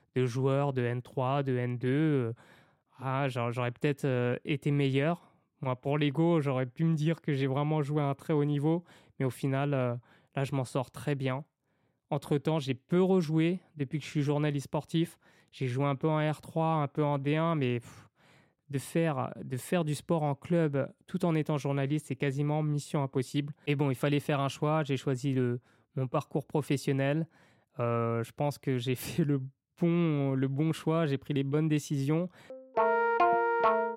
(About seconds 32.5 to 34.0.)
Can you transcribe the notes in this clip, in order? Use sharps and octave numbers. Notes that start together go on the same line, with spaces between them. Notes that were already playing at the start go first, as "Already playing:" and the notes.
Already playing: C4
A3 A#4
F4 A#4
A3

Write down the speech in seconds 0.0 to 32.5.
de joueur de N3, de N2. Ah, j'aurais peut-être été meilleur moi, pour l'ego, j'aurais pu me dire que j'ai vraiment joué à un très haut niveau, mais au final, euh, là, je m'en sors très bien. Entre-temps, j'ai peu rejoué depuis que je suis journaliste sportif. J'ai joué un peu en R3, un peu en D1, mais de, faire, de faire du sport en club tout en étant journaliste, c'est quasiment mission impossible. Et bon, il fallait faire un choix. J'ai choisi le, mon parcours professionnel. Euh, je pense que j'ai fait le bon, le bon choix, j'ai pris les bonnes décisions,